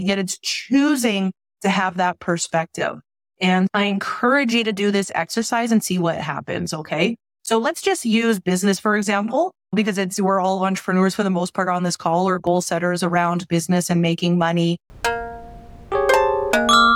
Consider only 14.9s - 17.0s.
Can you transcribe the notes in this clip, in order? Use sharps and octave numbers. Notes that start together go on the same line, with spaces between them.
A#3
G4 G#4 C#5
C5 A5
G#3 A#3
D6 E6 F6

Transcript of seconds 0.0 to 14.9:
Yet it's choosing to have that perspective. And I encourage you to do this exercise and see what happens. Okay. So let's just use business, for example, because it's, we're all entrepreneurs for the most part on this call or goal setters around business and making money.